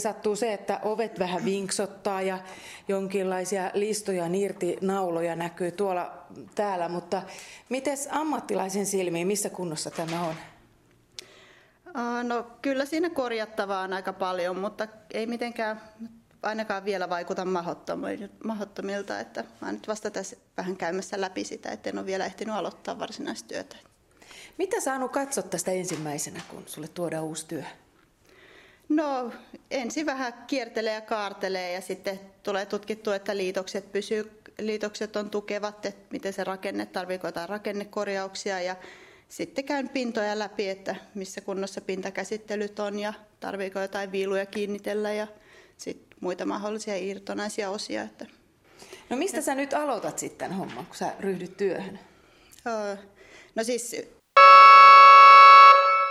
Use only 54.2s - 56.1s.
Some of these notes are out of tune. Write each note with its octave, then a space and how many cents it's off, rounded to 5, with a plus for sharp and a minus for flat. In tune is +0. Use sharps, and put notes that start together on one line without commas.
C#5 +10 E6 +0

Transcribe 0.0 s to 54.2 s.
sattuu se, että ovet vähän vinksottaa ja jonkinlaisia listoja, nauloja näkyy tuolla täällä, mutta miten ammattilaisen silmiin, missä kunnossa tämä on? No kyllä siinä korjattavaa on aika paljon, mutta ei mitenkään ainakaan vielä vaikuta mahdottomilta. Että mä nyt vasta tässä vähän käymässä läpi sitä, että en ole vielä ehtinyt aloittaa varsinaista työtä. Mitä saanut katsoa tästä ensimmäisenä, kun sulle tuodaan uusi työ? No ensin vähän kiertelee ja kaartelee ja sitten tulee tutkittua, että liitokset, pysyy, liitokset on tukevat, että miten se rakenne, tarviiko jotain rakennekorjauksia ja sitten käyn pintoja läpi, että missä kunnossa pintakäsittelyt on ja tarviiko jotain viiluja kiinnitellä ja sitten muita mahdollisia irtonaisia osia. Että no mistä sä nyt aloitat sitten homman, kun sä ryhdyt työhön? No siis